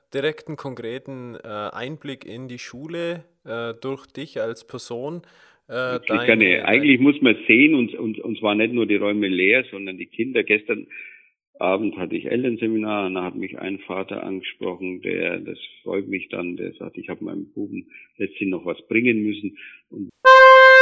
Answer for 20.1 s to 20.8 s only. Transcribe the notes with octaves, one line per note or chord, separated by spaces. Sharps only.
C5